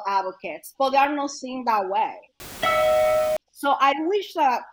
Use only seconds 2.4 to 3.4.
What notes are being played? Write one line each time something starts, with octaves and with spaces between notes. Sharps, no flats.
D#5 E5 F#5 E6